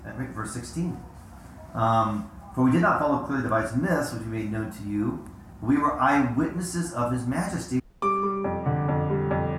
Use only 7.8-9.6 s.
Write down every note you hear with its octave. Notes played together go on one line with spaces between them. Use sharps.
G3 D6
G3
F2
D3
F2
G3
F2